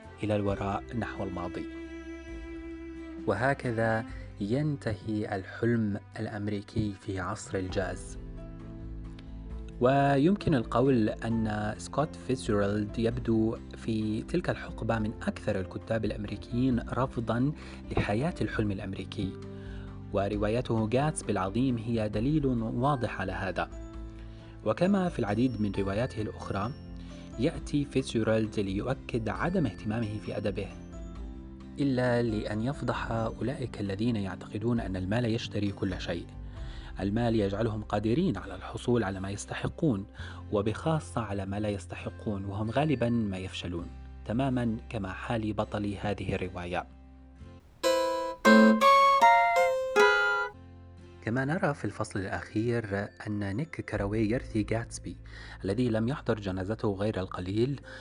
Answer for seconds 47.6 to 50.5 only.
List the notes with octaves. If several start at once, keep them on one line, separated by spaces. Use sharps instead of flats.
E4 B4 C5
A2 A3 C4 C5 G6
C#5 C#6 D6
F5 A#5
C5
G#4 B4 F6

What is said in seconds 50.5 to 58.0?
كما نرى في الفصل الأخير أن نيك كاراوي يرثي جاتسبي الذي لم يحضر جنازته غير القليل